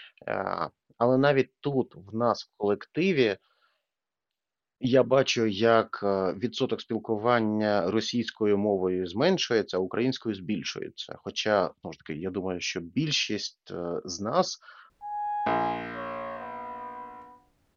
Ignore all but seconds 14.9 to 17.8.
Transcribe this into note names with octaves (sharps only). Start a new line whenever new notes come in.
G#5
A#1
C#5
B3